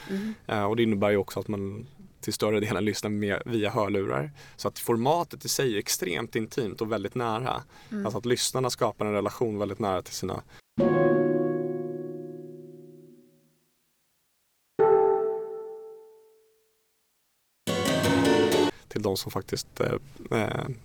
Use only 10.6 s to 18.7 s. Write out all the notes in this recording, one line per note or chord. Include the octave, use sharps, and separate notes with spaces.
D#3 A#3 B3 F4 F#4 C#5
G4 A4
B3 F4 C#5
C3 D#3
E2 A#2 C#3
A3 D4 F4 F#4 A#4
D4 E4 F#4 G#4 C#5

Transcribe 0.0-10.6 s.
Mm. Eh, och det innebär ju också att man till större delen lyssnar med, via hörlurar. Så att formatet i sig är extremt intimt och väldigt nära. Mm. Alltså att lyssnarna skapar en relation väldigt nära till, sina,